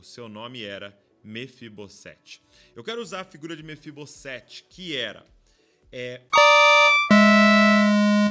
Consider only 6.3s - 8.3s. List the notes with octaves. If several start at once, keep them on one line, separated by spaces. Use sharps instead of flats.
D5 A#5 D6 D#6
G#3 E5